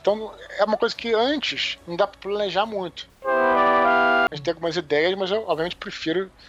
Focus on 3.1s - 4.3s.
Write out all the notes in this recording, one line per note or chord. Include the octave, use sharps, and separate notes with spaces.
B3 E4 G4 C5
D5
F5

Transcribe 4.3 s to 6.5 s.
A gente tem algumas ideias, mas eu, obviamente, prefiro